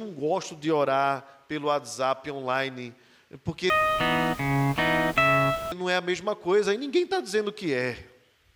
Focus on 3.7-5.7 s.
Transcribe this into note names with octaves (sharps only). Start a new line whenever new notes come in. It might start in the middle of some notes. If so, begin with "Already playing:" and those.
Already playing: D#5
E3 B3 D#4
C#3
E3 B3 D#4
C#3 E5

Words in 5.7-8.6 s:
não é a mesma coisa. Aí ninguém está dizendo que é,